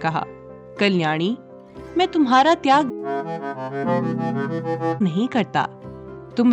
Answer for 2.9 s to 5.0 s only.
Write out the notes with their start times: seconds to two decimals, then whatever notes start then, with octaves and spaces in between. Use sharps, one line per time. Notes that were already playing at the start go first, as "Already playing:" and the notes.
Already playing: G#3 E4 G#4
3.01 C#3
3.22 E3
3.37 C#3
3.53 C3
3.69 C#3
3.84 C3 F3 G3 A#3
3.99 E3
4.15 E3
4.31 C#3
4.47 E3
4.62 E3
4.78 E3